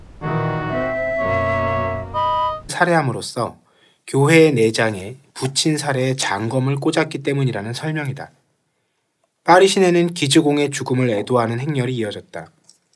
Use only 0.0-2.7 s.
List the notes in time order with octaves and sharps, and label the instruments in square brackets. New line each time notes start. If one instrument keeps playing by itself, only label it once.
[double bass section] A#2 D#3 E3 [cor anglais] F#4
[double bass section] C4 [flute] E5
[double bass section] F#2 B2 A#3 [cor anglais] C#5
[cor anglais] D#5 [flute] B5